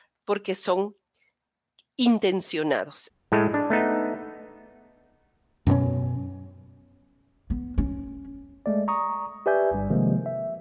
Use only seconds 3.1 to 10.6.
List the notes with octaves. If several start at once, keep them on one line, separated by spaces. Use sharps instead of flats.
A2 G#3 A3
D4
A3 B3 D#4
F#2 B2 B3 C#4
B3
C#4
G#3 A3 D5
A#5 C#6 D#6
G4 B4 D5 E5 G#5 G6
G1 G2 G3
C3 D#3 F3 G#3 A#3
E5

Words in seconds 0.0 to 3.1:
porque son intencionados.